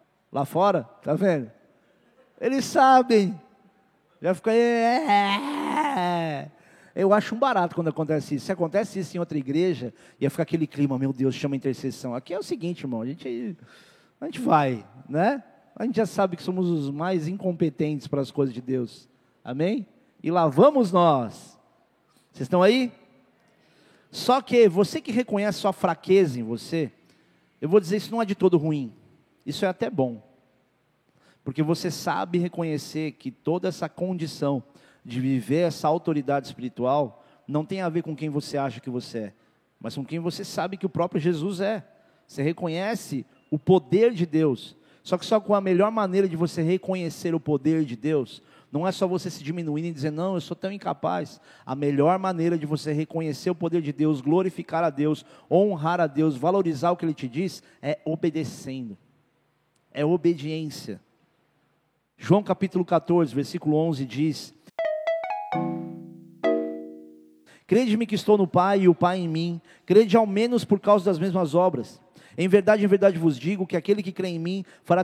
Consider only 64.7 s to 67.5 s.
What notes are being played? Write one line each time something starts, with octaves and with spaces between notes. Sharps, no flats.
E5
D#5
E5
F#5
G#5
D#3 F#3 B3 E4 F#5
A#3 D#4 F#4 A#4 C#5 E5